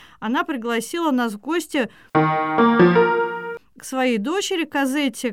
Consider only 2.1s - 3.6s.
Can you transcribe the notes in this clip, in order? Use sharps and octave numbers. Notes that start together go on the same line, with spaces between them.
D#3
A#3
F3
A#4